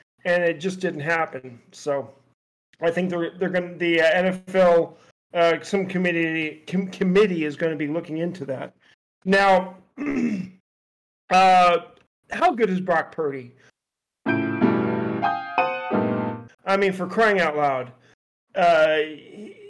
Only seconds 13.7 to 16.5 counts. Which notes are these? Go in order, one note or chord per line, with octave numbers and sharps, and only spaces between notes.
A#1 A2 C#3 E4 G6 D7
A1 G2 B2 E3 G3 A3
F5 G5 G#5 D#6 G6
C5 F#5 A5 D#6 D#7
G2 A#2 A3 B3 D#4 G4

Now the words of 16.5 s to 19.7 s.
I mean, for crying out loud. Uh,